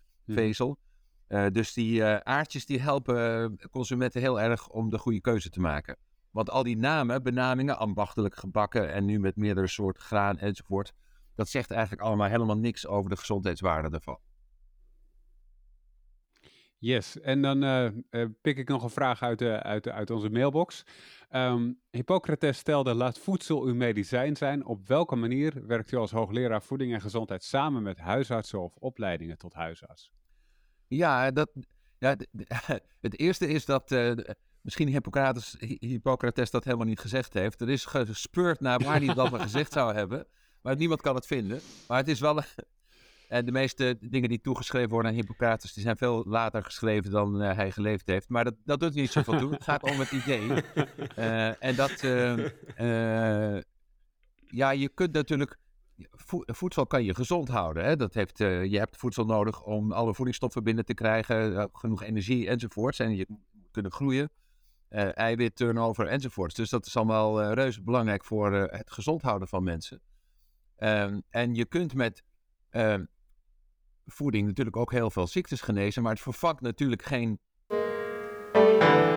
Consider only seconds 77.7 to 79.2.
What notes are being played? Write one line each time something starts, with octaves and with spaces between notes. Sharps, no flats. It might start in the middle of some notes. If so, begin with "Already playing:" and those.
Already playing: G#3 A#3
G3 A3
D3 E3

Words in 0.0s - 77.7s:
vezel. Uh, dus die uh, aardjes die helpen consumenten heel erg om de goede keuze te maken. Want al die namen, benamingen, ambachtelijk gebakken en nu met meerdere soorten graan enzovoort, dat zegt eigenlijk allemaal helemaal niks over de gezondheidswaarde ervan. Yes, en dan uh, uh, pik ik nog een vraag uit, de, uit, de, uit onze mailbox. Um, Hippocrates stelde, laat voedsel uw medicijn zijn. Op welke manier werkt u als hoogleraar voeding en gezondheid samen met huisartsen of opleidingen tot huisarts? Ja, dat, ja het eerste is dat uh, misschien Hippocrates, Hippocrates dat helemaal niet gezegd heeft. Er is gespeurd naar waar hij dat gezegd zou hebben, maar niemand kan het vinden. Maar het is wel en de meeste dingen die toegeschreven worden aan Hippocrates, die zijn veel later geschreven dan uh, hij geleefd heeft. Maar dat, dat doet niet zoveel toe. Het gaat om het idee. Uh, en dat, uh, ja, je kunt natuurlijk, vo voedsel kan je gezond houden. Hè? Dat heeft, je hebt voedsel nodig om alle voedingsstoffen binnen te krijgen, genoeg energie enzovoorts. En je moet kunnen groeien, eiwit, turnover enzovoorts. Dus dat is allemaal reuze belangrijk voor het gezond houden van mensen. Ehm, en je kunt met ehm, voeding natuurlijk ook heel veel ziektes genezen, maar het vervangt natuurlijk geen